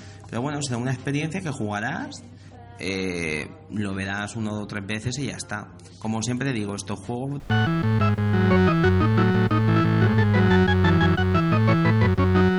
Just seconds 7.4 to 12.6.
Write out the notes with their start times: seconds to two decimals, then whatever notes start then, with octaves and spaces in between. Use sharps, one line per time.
7.50 A2 F#5
7.67 E3
7.83 A2
8.00 G#2 E5
8.18 G#2
8.33 F#3
8.51 F#2 C#5
8.67 E3 D#5
8.83 F#2 F#4
9.00 A2 D#4
9.17 F#3 E4
9.34 A2
9.51 A2 D#4
9.68 E3
9.76 E4
9.84 A2
10.01 G#2 F#4
10.17 G#2 A4
10.34 F#3 B4
10.51 F#2 A5
10.68 F#2 G#5
10.84 E3 A5
11.01 F#2 G#5
11.17 F#2 F#5
11.34 E3 E5
11.51 A2 D#5
11.68 E3 C#5
11.85 A2 B4
12.01 F#2 B4
12.18 F#2 C#4
12.35 F#3 D#4